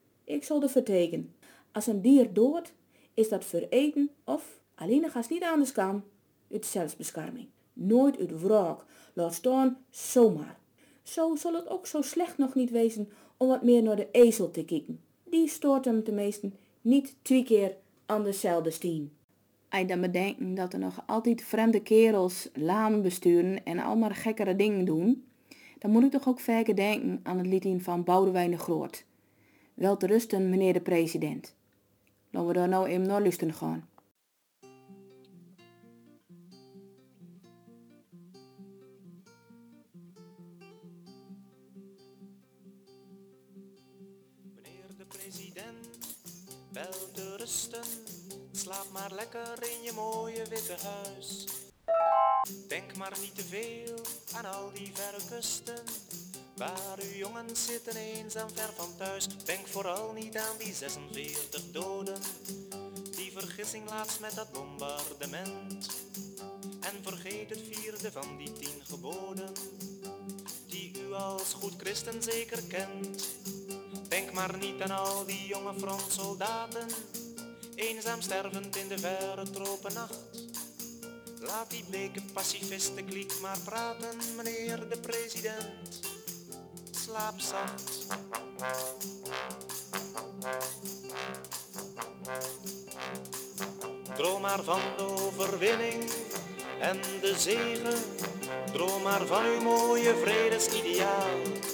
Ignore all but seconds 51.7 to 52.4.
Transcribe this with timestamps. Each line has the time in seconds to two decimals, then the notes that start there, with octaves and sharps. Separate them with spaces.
51.88 E5
51.94 E6
52.00 G#5
52.06 G5
52.12 C6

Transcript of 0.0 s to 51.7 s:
Ik zal de verteken. Als een dier dood, is dat voor eten of, alleen als niet anders kan, uit zelfbescherming. Nooit uit wraak, laat staan zomaar. Zo zal het ook zo slecht nog niet wezen om wat meer naar de ezel te kijken. Die stoort hem tenminste niet twee keer aan dezelfde stien. Hij dan bedenken dat er nog altijd vreemde kerels laan besturen en allemaal gekkere dingen doen, dan moet ik toch ook vaker denken aan het liedje van Boudewijn de Groot. Wel te rusten, meneer de president. Laten we daar nou even naar luisteren gaan. Slaap maar lekker in je mooie witte huis.